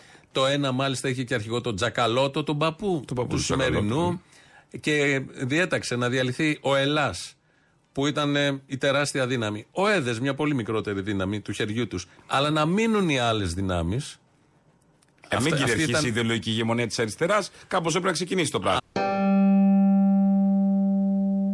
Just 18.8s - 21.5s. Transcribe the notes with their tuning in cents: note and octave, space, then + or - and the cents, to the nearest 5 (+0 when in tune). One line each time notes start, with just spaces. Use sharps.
G3 +0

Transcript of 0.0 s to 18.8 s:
Το ένα μάλιστα είχε και αρχηγό τον Τζακαλώτο, τον παππού, του, παππού του σημερινού. Και διέταξε να διαλυθεί ο Ελλάς, που ήταν ε, η τεράστια δύναμη. Ο Έδες, μια πολύ μικρότερη δύναμη του χεριού τους. Αλλά να μείνουν οι άλλες δυνάμεις. Ε, μην κυριαρχήσει η ιδεολογική ηγεμονία της αριστεράς, κάπως έπρεπε να ξεκινήσει το πράγμα.